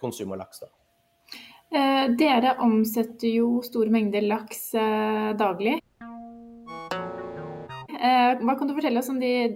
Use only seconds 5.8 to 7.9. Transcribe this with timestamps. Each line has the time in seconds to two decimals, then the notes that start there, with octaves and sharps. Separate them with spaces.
6.01 A#3
6.67 E3 C#6
6.91 F2 A#2 F3 F#3
7.18 F#4
7.37 D#3
7.69 C3 A#5 D#6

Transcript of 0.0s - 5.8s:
konsum av laks. da. Eh, dere omsetter jo store mengder laks eh, daglig.